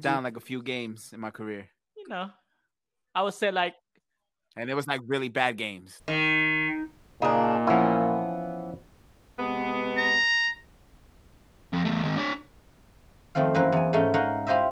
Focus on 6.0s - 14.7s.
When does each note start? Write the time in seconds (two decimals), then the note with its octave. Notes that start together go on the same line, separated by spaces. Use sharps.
6.08 D#3
7.22 A#2 C#3 A#3 D4 D#4
7.67 E3 F3 B3 C#4 E4
9.38 C3 G#3 B3
9.98 A#5
11.73 F2
11.85 E2 A2
12.04 G#2 D#3
12.16 D4 C#5
13.35 F2 D#3 A3 C4 F5
13.54 F#2 E3 A#3 C4 B4
13.72 E2 G#5
13.93 G#2 G#3 A3 C#4 D#4
14.14 D#4 A#4 C#5 F5 F#5
14.47 E4 F4 G4 C5 D#5 E5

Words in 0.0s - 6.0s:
down like a few games in my career, You know, I would say like, and it was like really bad games.